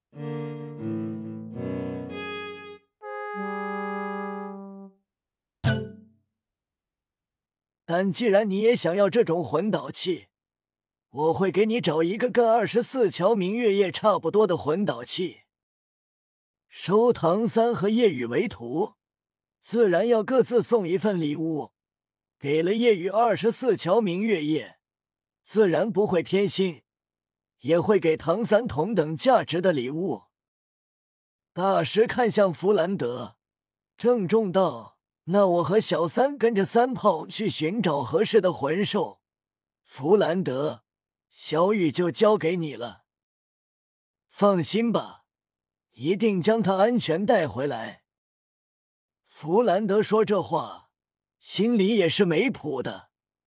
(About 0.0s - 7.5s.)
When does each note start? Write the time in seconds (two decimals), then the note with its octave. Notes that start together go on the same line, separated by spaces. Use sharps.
0.15 D3 A#3
0.78 A2 E3
1.53 F#2 B2
2.12 G#4
3.03 G#4 C5
3.35 G3
5.64 G2 C3 A3 F#6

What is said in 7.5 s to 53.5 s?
但既然你也想要这种魂导器。我会给你找一个跟二十四桥明月夜差不多的魂导器。收唐三和夜雨为徒，自然要各自送一份礼物。给了夜雨二十四桥明月夜，自然不会偏心，也会给唐三同等价值的礼物。大师看向弗兰德，郑重道：“那我和小三跟着三炮去寻找合适的魂兽。”弗兰德。小雨就交给你了，放心吧，一定将他安全带回来。弗兰德说这话，心里也是没谱的。